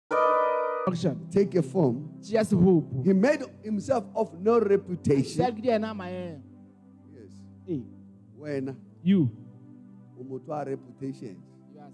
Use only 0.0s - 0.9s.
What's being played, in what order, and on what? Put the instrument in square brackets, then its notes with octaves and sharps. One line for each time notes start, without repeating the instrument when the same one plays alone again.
[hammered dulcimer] A#4 B4 D5 D#5